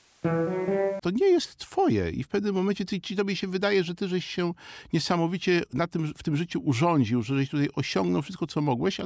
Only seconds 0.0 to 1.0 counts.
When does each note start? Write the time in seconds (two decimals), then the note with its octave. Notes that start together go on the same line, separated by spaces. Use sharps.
0.24 E3
0.47 F#3
0.68 G3